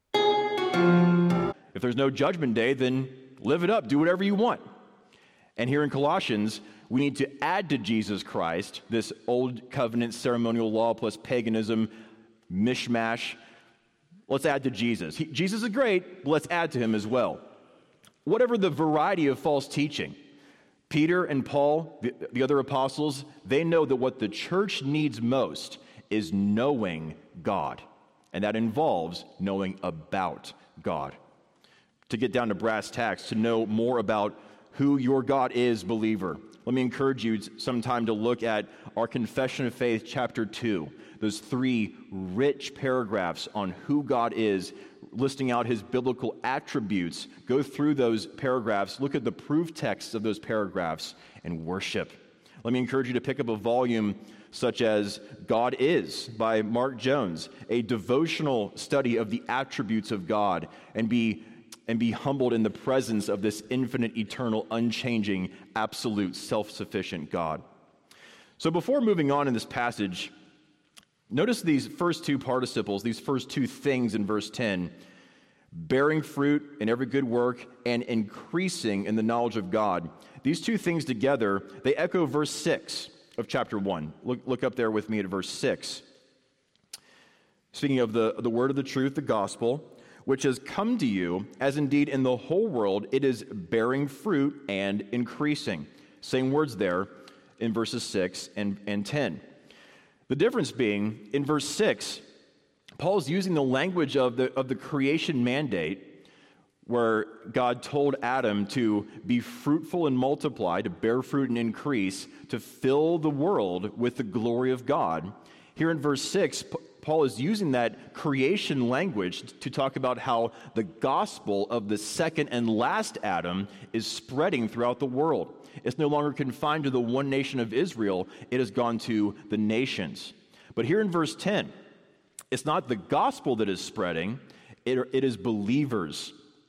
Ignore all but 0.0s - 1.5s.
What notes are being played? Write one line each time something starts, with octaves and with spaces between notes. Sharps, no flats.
G#4
F#4
F3
C2